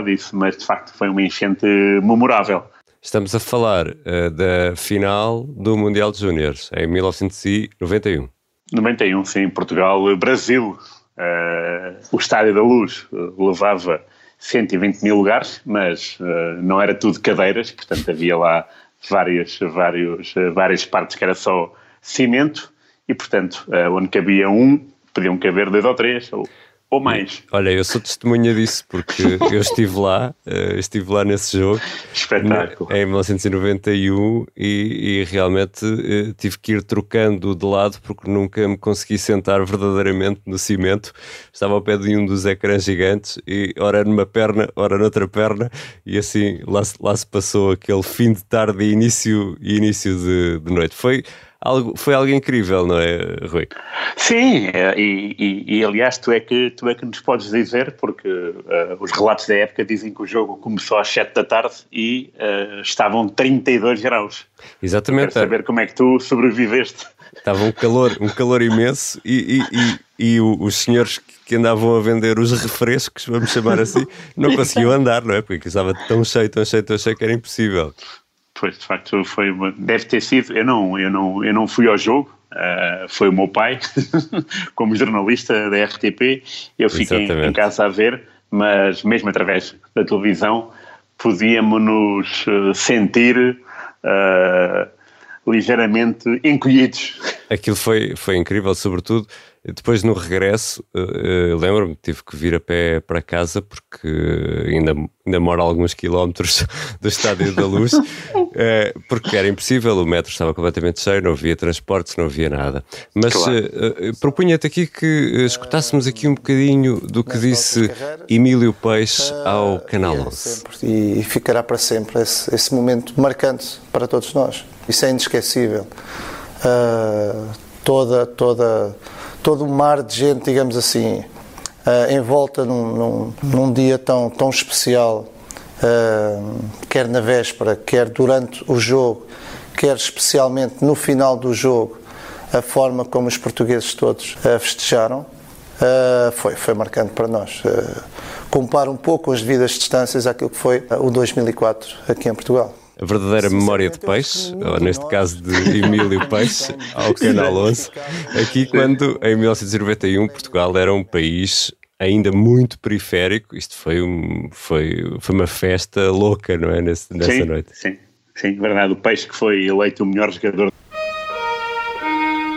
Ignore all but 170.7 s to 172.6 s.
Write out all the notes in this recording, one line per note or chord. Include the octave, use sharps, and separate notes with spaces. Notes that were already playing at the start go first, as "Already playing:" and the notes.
D#5
A#4
D#4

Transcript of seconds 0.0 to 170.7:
disso, mas de facto foi uma enchente memorável. Estamos a falar uh, da final do Mundial de Júniores, em 1991. 91, sim, Portugal-Brasil. Uh, o Estádio da Luz levava 120 mil lugares, mas não era tudo cadeiras, portanto havia lá várias, vários, várias partes que era só cimento e, portanto, uh, onde cabia um, podiam caber dois ou três, ou, ou mais. Olha, eu sou testemunha disso porque eu estive lá, uh, estive lá nesse jogo. Espetáculo. Em 1991 e, e realmente uh, tive que ir trocando de lado porque nunca me consegui sentar verdadeiramente no cimento. Estava ao pé de um dos ecrãs gigantes e ora numa perna, ora noutra perna e assim lá, lá se passou aquele fim de tarde e início, início de, de noite. Foi algo, foi algo incrível, não é, Rui? Sim, e, e, e, aliás tu é, que, tu é que nos podes dizer, porque uh, os relatos da época dizem que o jogo começou às 7 da tarde e uh, estavam 32 graus. Exatamente. Quero saber como é que tu sobreviveste. Estava um calor, um calor imenso e, e, e os senhores que andavam a vender os refrescos, vamos chamar assim, não conseguiam andar, não é? Porque estava tão cheio, tão cheio, tão cheio que era impossível. Pois, de facto, foi uma, deve ter sido. Eu não, eu não, eu não fui ao jogo. Uh, foi o meu pai, como jornalista da RTP. Eu fiquei em, em, casa a ver, mas mesmo através da televisão podíamos nos sentir uh, ligeiramente encolhidos. Aquilo foi, foi incrível, sobretudo depois no regresso, uh, lembro-me, tive que vir a pé para casa porque ainda, ainda moro a alguns quilómetros do Estádio da Luz, uh, porque era impossível, o metro estava completamente cheio, não havia transportes, não havia nada. Mas claro. propunha-te aqui que escutássemos aqui um bocadinho do que disse Emílio Peixe ao Canal 11. E ficará para sempre esse, esse momento marcante para todos nós. Isso é inesquecível. Toda, toda todo o mar de gente, digamos assim, uh, em volta num, num, num, dia tão, tão especial, uh, quer na véspera, quer durante o jogo, quer especialmente no final do jogo, a forma como os portugueses todos uh, festejaram. foi, foi marcante para nós. compara um pouco as devidas distâncias àquilo que foi o 2004 aqui em Portugal a verdadeira memória de peixe, ou neste caso de Emílio Peixe, ao Canal 11, aqui quando em 1991 Portugal era um país ainda muito periférico, isto foi, um, foi, foi uma festa louca, não é, nesse, nessa sim, noite? Sim, sim, verdade, o Peixe que foi eleito o melhor jogador